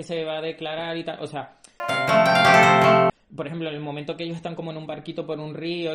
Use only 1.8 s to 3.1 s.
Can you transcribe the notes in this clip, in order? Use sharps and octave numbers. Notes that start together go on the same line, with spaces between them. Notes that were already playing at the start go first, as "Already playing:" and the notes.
Already playing: F4 D5
C3 F5
F3 A3
C3 G5
F5
F3 A3 G4
A4
C3 C5
F3 A3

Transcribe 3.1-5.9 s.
por ejemplo, en el momento que ellos están como en un barquito por un río